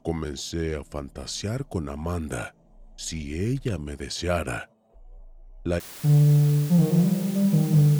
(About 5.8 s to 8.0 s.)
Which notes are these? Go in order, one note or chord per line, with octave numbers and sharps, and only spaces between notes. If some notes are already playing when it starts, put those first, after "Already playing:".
D3
F3
D#3
F3
G3
G3
G3
D#3
D3